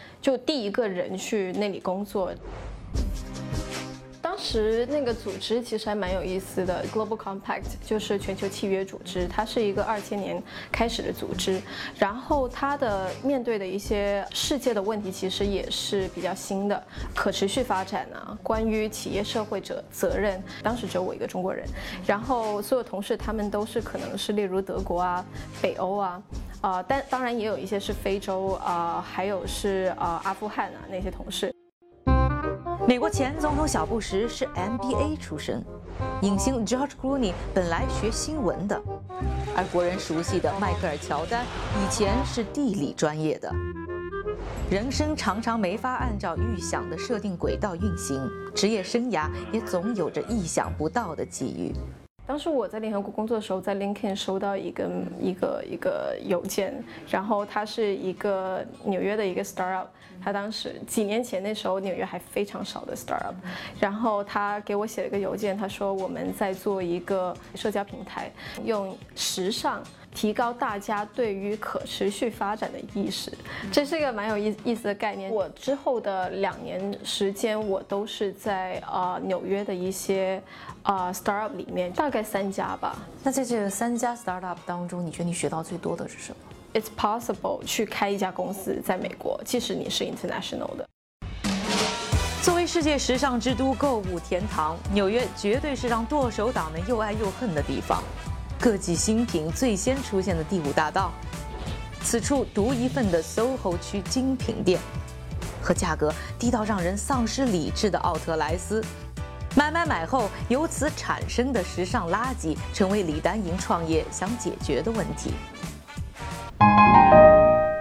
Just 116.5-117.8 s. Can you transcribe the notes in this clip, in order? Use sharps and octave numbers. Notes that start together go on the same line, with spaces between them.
G#2 G#5 C6
G#5 C6
A#1
G5 A#5
A#1 D#5 G5